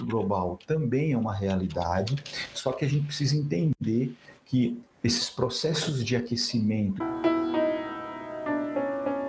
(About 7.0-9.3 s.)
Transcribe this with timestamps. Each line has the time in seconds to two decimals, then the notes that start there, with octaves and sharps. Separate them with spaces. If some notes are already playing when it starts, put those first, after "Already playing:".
Already playing: C#2 B2 E4
7.24 E4
7.54 D#4
8.46 D4
8.76 C#4
9.06 C#4